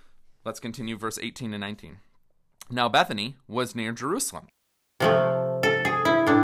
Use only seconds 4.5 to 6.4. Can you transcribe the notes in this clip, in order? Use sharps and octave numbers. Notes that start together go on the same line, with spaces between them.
C3 F3 A3
A4
G#4
E4
A2 D4